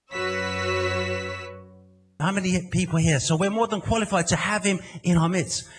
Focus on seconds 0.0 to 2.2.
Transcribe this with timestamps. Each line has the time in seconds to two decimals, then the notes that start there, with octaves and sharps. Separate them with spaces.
0.13 F#2 F#4 B4 C#5 E6 B6